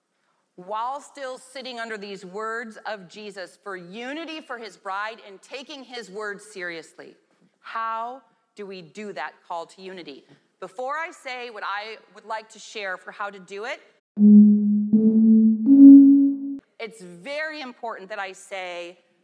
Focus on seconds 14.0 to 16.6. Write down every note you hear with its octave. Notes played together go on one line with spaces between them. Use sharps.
G#3
A3
C#4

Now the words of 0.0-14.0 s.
while still sitting under these words of Jesus for unity for his bride and taking his words seriously? How do we do that call to unity? Before I say what I would like to share for how to do it,